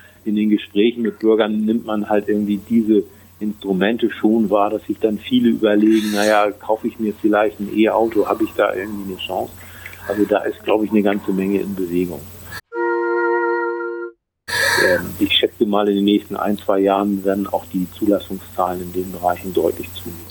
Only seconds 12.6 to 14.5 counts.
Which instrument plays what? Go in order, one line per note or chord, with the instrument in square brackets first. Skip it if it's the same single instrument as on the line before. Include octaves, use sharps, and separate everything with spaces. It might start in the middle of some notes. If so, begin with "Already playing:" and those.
[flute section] F4 A#4 F6